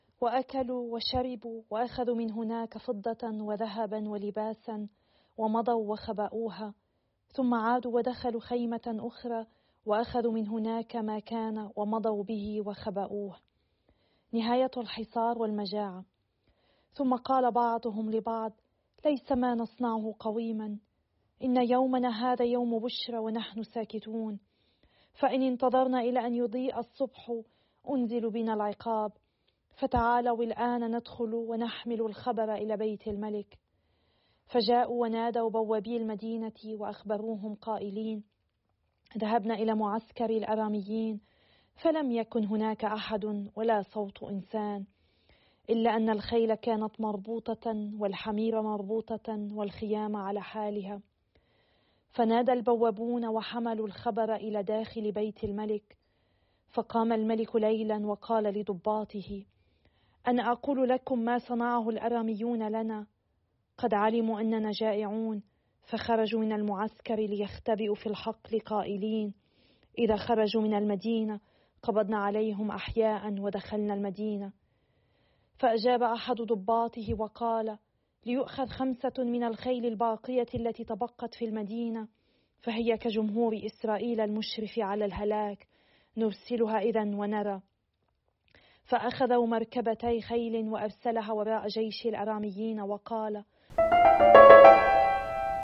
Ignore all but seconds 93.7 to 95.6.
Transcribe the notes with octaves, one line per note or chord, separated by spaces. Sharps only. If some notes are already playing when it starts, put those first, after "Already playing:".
E5
F5
E5 G5
D5 F5
C#5 E5
C#5 E5
E5 G5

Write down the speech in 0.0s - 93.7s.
وأكلوا وشربوا وأخذوا من هناك فضة وذهبا ولباسا ومضوا وخبأوها. ثم عادوا ودخلوا خيمة أخرى وأخذوا من هناك ما كان ومضوا به وخبأوه نهاية الحصار والمجاعة. ثم قال بعضهم لبعض ليس ما نصنعه قويما. إن يومنا هذا يوم بشرى ونحن ساكتون. فإن انتظرنا إلى أن يضيء الصبح أنزل بنا العقاب. فتعالوا الآن ندخل ونحمل الخبر إلى بيت الملك. فجاءوا ونادوا بوابي المدينة وأخبروهم قائلين ذهبنا إلى معسكر الأراميين فلم يكن هناك أحد ولا صوت إنسان إلا أن الخيل كانت مربوطة والحمير مربوطة والخيام على حالها. فنادى البوابون وحملوا الخبر إلى داخل بيت الملك فقام الملك ليلا وقال لضباطه أنا أقول لكم ما صنعه الأراميون لنا قد علموا أننا جائعون فخرجوا من المعسكر ليختبئوا في الحقل قائلين إذا خرجوا من المدينة قبضنا عليهم أحياء ودخلنا المدينة. فأجاب أحد ضباطه وقال ليؤخذ خمسة من الخيل الباقية التي تبقت في المدينة فهي كجمهور إسرائيل المشرف على الهلاك نرسلها إذا ونرى. فأخذوا مركبتي خيل وأرسلها وراء جيش الأراميين وقال